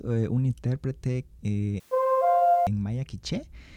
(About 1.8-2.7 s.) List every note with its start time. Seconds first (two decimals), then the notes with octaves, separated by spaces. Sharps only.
1.92 C5
2.22 F5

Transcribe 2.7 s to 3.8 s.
en maya quiché